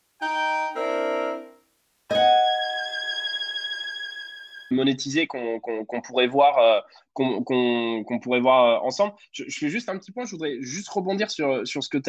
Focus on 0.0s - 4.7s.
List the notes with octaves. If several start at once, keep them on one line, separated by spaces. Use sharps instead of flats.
D#4 G5
C4 D4 E4 A#4
D#5 F#5 G#6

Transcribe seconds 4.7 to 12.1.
monétiser qu'on pourrait voir euh, qu'on pourrait voir euh, ensemble. Je, fais juste un petit point, je voudrais juste rebondir sur, sur ce que tu